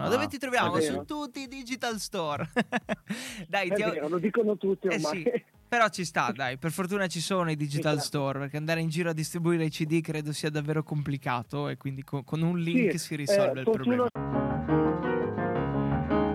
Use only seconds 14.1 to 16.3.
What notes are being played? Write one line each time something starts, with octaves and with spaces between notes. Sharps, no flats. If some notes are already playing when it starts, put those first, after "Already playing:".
C#2
B2 G#3 C#4
D#2
D#3 A#3 D#4 G#4
F3
B3 F#4 A#4
G#2
F3 A#3 F4
C#2
C#3 G#3
D#2
C#3 G#3 D#4 G#4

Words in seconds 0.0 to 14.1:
No? Dove ti troviamo? Su tutti i digital store. Dai, ti ho... vero, lo dicono tutti ormai. Eh sì. Però ci sta, dai, per fortuna ci sono i digital certo. store, perché andare in giro a distribuire i CD credo sia davvero complicato e quindi con, con un link Sì, si risolve eh, il fortuna, problema.